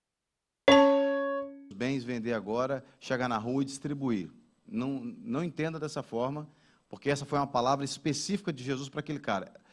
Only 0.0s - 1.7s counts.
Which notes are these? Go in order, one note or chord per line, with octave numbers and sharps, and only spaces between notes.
C#4 C#5 A5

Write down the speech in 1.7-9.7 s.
bens, vender agora, chegar na rua e distribuir. Não, não entenda dessa forma, porque essa foi uma palavra específica de Jesus para aquele cara.